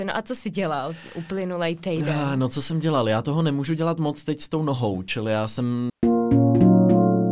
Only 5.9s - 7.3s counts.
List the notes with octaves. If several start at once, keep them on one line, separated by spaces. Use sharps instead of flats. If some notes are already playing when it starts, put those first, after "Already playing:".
A#3 F4
A#2 C#4
F4
F#3 D#4
A3 F4